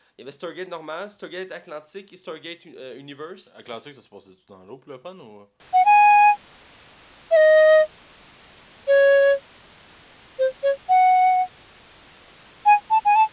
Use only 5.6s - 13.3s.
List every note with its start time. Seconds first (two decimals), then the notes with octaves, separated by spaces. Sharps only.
5.73 F#5
5.85 G#5
7.31 E5
7.36 D#5
8.87 C#5
10.39 C5
10.63 C#5
10.89 F#5
12.66 G#5
12.90 A5
13.05 G#5
13.15 A5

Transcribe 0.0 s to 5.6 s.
Il y avait Stargate normal, Stargate Atlantique et Stargate Universe. Atlantique, ça se passait-tu dans l'eau pour le fun ou?